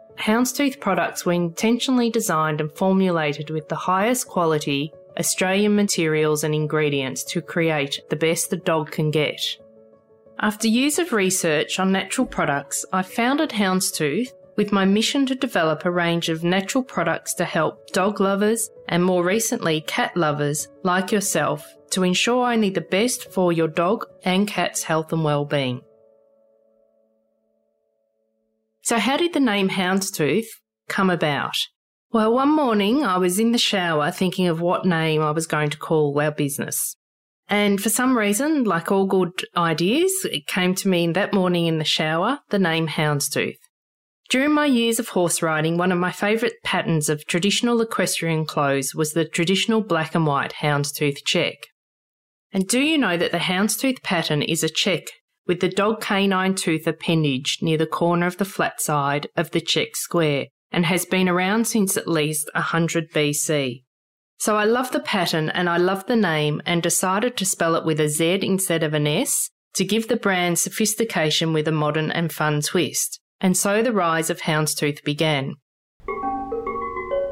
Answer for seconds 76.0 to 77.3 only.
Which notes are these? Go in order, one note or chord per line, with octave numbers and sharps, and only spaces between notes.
G4
C#4
C#4
A#4
G4
F#4
F#4
C#5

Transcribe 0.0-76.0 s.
Houndztooth products were intentionally designed and formulated with the highest quality Australian materials and ingredients to create the best the dog can get. After years of research on natural products, I founded Houndztooth with my mission to develop a range of natural products to help dog lovers and more recently cat lovers like yourself to ensure only the best for your dog and cat's health and well-being. So, how did the name Houndztooth come about? Well, one morning I was in the shower thinking of what name I was going to call our business. And for some reason, like all good ideas, it came to me that morning in the shower, the name Houndztooth. During my years of horse riding, one of my favourite patterns of traditional equestrian clothes was the traditional black and white houndstooth check. And do you know that the houndstooth pattern is a check with the dog canine tooth appendage near the corner of the flat side of the check square and has been around since at least 100 BC. So I love the pattern and I love the name and decided to spell it with a Z instead of an S to give the brand sophistication with a modern and fun twist. And so the rise of Houndztooth began.